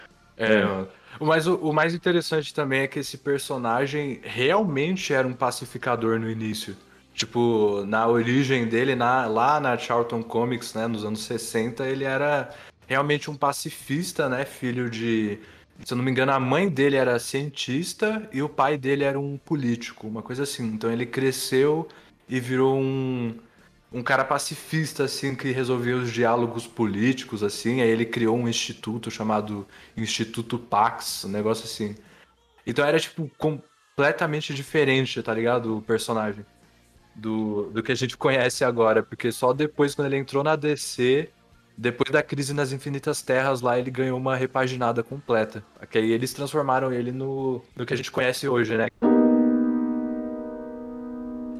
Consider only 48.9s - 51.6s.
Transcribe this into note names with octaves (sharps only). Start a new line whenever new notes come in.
A#3 B3 D#4 G4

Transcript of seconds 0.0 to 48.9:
É, é. Mas o, o, mais interessante também é que esse personagem realmente era um pacificador no início. Tipo, na origem dele, na, lá na Charlton Comics, né, nos anos 60, ele era realmente um pacifista, né, filho de... Se eu não me engano, a mãe dele era cientista e o pai dele era um político, uma coisa assim. Então ele cresceu e virou um, um cara pacifista, assim, que resolvia os diálogos políticos, assim. Aí ele criou um instituto chamado Instituto Pax, um negócio assim. Então era, tipo, completamente diferente, tá ligado? O personagem. Do, do que a gente conhece agora. Porque só depois, quando ele entrou na DC, depois da crise nas Infinitas Terras lá, ele ganhou uma repaginada completa. Que aí eles transformaram ele no, no que a gente conhece hoje, né?